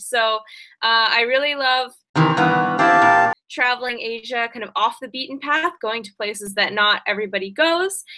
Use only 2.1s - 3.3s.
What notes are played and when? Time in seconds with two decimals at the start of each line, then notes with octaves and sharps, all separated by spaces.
2.15 C3 D#3 E3
2.37 G2 E3 B3
2.79 C4 E4 G4 F5 A5
3.02 A#2